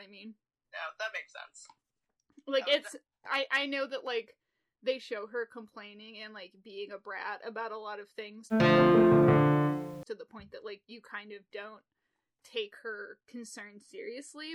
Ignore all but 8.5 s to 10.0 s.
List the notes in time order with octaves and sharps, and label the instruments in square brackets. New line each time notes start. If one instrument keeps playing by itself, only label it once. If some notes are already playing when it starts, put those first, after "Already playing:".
Already playing: [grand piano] A3
[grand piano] D3 [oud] F3
[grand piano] C4
A3
D3
D3